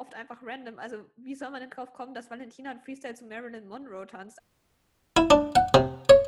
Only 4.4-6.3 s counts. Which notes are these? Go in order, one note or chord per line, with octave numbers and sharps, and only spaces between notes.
E4
D4
F#5
C3
C#5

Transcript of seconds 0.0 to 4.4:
oft einfach random. Also wie soll man denn drauf kommen, dass Valentina ein Freestyle zu Marilyn Monroe tanzt?